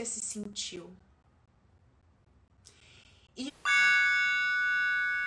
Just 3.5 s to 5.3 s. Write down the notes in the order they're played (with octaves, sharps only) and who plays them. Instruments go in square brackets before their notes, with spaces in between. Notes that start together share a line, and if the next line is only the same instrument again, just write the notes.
[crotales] D6 F#6 G#6 C#7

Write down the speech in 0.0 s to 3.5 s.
se sentiu. E